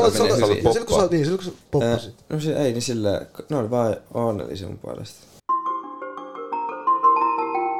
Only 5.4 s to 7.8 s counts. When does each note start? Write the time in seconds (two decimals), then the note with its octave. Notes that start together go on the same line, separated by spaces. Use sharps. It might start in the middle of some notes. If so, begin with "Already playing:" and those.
5.49 E4 C6
5.66 G4 C5 D6
5.84 D4
6.02 G4 C5
6.17 D4 D6
6.35 G4 A#4 D6
6.52 D4 A#5
6.69 A4 C5 D6
6.87 E4 C6
7.03 G4 A#4 C6
7.16 A5
7.21 E4 A#5
7.38 G4 A#4 A5
7.55 F4 G5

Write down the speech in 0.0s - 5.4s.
sä musa aloit, alkoi sä menee hyvin. silloin kun sä, niin, silloin kun sä poppasit. Äh, no se, ei, niin sillä, ne oli vaan onnellisia mun puolesta.